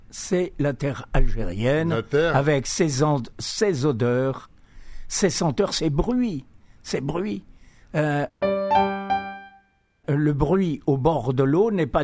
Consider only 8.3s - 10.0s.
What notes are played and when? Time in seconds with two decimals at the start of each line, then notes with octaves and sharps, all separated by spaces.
8.42 G3 D5
8.71 A5
8.75 G3 G5
9.10 G5